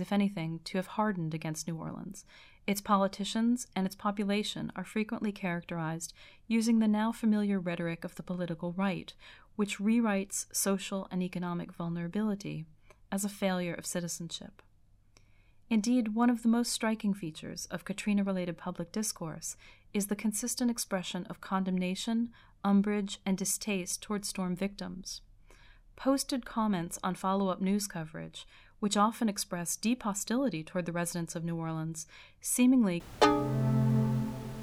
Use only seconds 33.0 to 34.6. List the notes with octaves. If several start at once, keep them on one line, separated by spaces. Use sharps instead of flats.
C3 A3 D4 G#4 D5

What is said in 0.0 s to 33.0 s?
if anything, to have hardened against New Orleans. Its politicians and its population are frequently characterized using the now familiar rhetoric of the political right, which rewrites social and economic vulnerability as a failure of citizenship. Indeed, one of the most striking features of Katrina related public discourse is the consistent expression of condemnation, umbrage, and distaste toward storm victims. Posted comments on follow up news coverage, which often express deep hostility toward the residents of New Orleans, seemingly